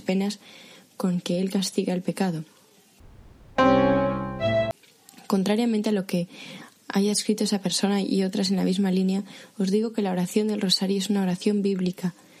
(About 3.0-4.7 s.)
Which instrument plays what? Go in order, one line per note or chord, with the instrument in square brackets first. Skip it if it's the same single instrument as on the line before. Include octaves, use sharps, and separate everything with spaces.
[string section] C2 C#4 [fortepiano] C4
[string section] A2 E5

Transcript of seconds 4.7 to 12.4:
Contrariamente a lo que haya escrito esa persona y otras en la misma línea, os digo que la oración del rosario es una oración bíblica,